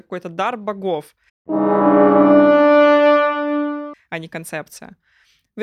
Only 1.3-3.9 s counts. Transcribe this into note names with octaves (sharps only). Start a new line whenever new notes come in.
E2 C#3 E3 G3 D#4
D4
D4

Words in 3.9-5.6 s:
а не концепция. В